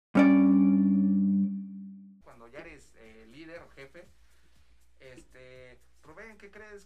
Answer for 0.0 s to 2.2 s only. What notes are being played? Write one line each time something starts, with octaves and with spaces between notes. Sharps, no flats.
G2 C#4 D5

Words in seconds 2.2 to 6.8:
Cuando ya eres eh, líder o jefe, este, Rubén, ¿qué crees?